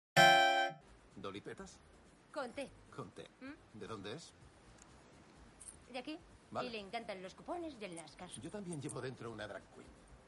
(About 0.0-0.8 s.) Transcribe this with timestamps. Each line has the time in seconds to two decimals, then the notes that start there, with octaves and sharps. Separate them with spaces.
0.17 C#4 F4 E5 G5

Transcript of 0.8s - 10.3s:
¿Dolipetas? Con té. Con té. ¿Mm? ¿De dónde es? De aquí. Vale. Y le encantan los cupones y el NASCAR. Yo también llevo dentro una drag queen.